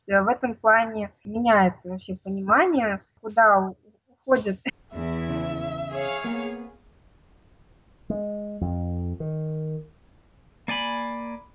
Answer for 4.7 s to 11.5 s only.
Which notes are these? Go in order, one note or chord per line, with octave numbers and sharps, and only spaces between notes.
E2 E4 E5
C#3
G#4 C#5 F5
A#3 B3
G#3
F2
D#3
A#3 D5 G#5 B5